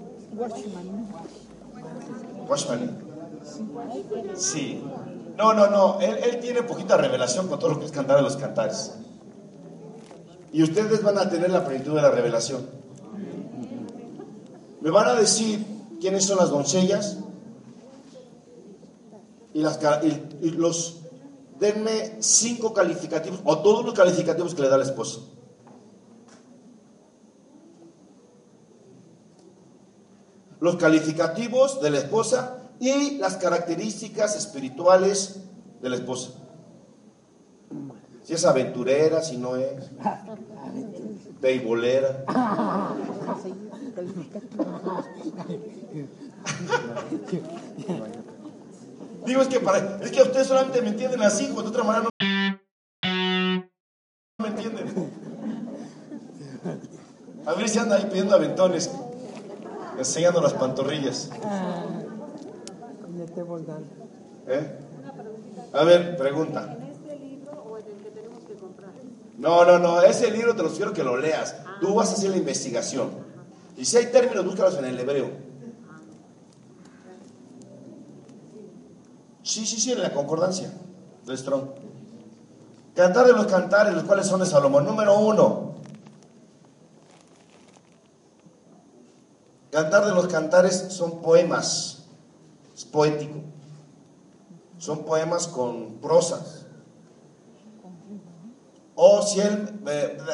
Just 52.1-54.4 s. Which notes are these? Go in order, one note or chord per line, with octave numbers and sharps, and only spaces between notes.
G3
F#3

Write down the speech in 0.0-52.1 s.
Watchman. Washman. Sí. No, no, no. Él, él tiene poquita revelación con todo lo que es cantar de los cantares. Y ustedes van a tener la plenitud de la revelación. Me van a decir quiénes son las doncellas y, las, los... Denme cinco calificativos o todos los calificativos que le da la esposa. Los calificativos de la esposa y las características espirituales de la esposa. Si es aventurera, si no es. Beibolera. Digo, es que, para, es que ustedes solamente me entienden así, de otra manera no